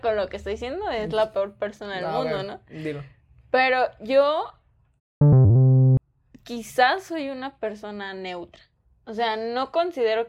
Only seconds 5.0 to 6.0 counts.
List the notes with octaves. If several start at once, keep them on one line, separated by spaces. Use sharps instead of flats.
D3
C3
G2
A#2
C3